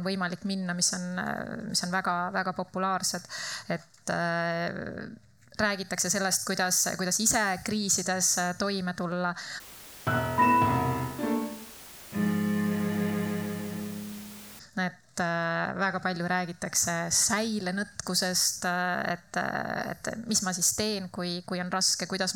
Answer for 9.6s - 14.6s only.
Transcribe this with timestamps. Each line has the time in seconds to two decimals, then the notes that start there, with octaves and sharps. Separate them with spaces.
10.07 E1 E6 F#6
10.38 A2 B3 B5 A#6 E7
10.62 E1 C2
11.19 A3 A#3 D4
12.12 G#2 F3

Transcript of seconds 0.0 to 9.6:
on võimalik minna, mis on, mis on väga-väga populaarsed, et äh, räägitakse sellest, kuidas, kuidas ise kriisides toime tulla.